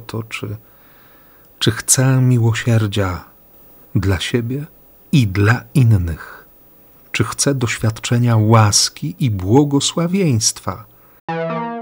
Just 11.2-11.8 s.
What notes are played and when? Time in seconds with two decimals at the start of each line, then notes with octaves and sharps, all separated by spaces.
11.29 E3
11.50 A#3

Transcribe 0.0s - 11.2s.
to, czy, czy chcę miłosierdzia dla siebie i dla innych czy chcę doświadczenia łaski i błogosławieństwa